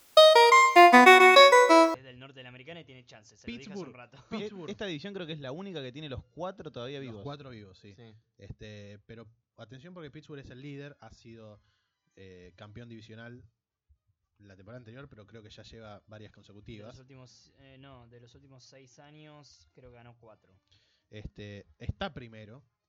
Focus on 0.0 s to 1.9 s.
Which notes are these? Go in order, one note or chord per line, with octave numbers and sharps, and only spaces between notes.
D#5
A#4
C6
F4
B3
F#4
F#4
C#5
B4
E4